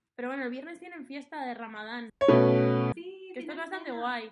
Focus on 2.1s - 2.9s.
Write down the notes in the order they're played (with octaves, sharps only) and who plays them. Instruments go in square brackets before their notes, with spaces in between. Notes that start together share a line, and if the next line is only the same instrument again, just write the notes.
[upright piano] C#5
B2 A3 C#4 B4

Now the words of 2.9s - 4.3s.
Sí, Que esto es bastante guay.